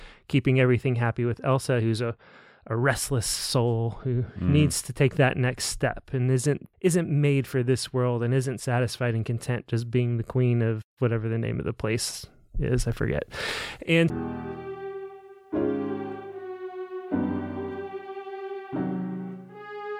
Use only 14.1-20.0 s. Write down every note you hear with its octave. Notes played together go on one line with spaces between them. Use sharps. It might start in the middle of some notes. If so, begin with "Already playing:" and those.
Already playing: E2 B2 G#3 G4
G#2 D#3 G#3 C#4 F4 G4
F#4
F#2 D#3 G3 B3 D4 G4
C3 D#3 F#3
G#4